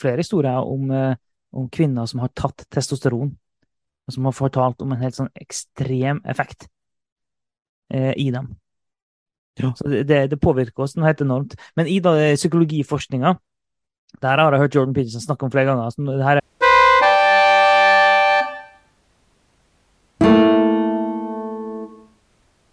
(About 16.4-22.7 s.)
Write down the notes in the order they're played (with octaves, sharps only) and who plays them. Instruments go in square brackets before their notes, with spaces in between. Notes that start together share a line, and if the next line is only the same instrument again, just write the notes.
[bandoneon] B4 C5
D5 G5 A5
[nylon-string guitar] A3 A#3 E4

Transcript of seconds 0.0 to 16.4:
flere historier om, eh, om, kvinner som har tatt testosteron, og som har fortalt om en helt sånn ekstrem effekt eh, i dem. Ja. Så det, det, påvirker oss noe helt enormt. Men i da, psykologiforskninga der har jeg hørt Jordan Peterson snakke om flere ganger. det her